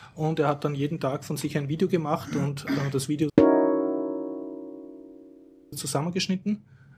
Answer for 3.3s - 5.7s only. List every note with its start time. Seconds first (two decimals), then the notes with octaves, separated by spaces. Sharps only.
3.38 C#4 D#4 E4 F#4 A#4 C#5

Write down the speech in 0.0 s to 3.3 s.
Und er hat dann jeden Tag von sich ein Video gemacht und äh, das Video